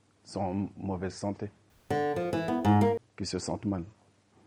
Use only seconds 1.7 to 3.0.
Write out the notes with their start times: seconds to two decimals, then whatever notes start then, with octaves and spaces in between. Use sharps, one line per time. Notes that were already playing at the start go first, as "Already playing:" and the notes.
1.90 D3
2.16 F3
2.33 E3
2.48 B3
2.65 G#2
2.81 A#3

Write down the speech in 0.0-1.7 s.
sont en mauvaise santé,